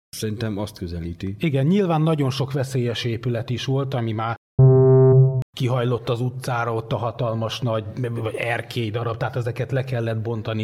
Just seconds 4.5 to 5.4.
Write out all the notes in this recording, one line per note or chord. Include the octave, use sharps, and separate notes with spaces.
C3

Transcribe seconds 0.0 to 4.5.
szerintem azt közelíti. Igen, nyilván nagyon sok veszélyes épület is volt, ami már